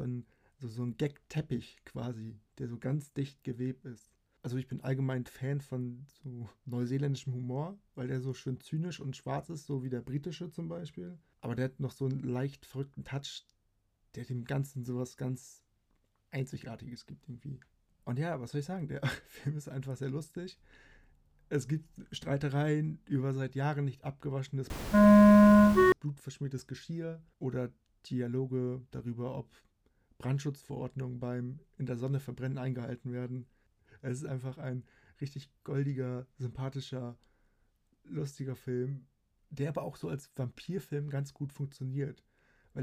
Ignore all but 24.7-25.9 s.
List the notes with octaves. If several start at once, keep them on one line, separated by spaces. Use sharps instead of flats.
G#3
F#4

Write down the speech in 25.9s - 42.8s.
blutverschmiertes Geschirr oder Dialoge darüber, ob Brandschutzverordnungen beim in der Sonne verbrennen eingehalten werden. Es ist einfach ein richtig goldiger, sympathischer, lustiger Film, der aber auch so als Vampirfilm ganz gut funktioniert. Weil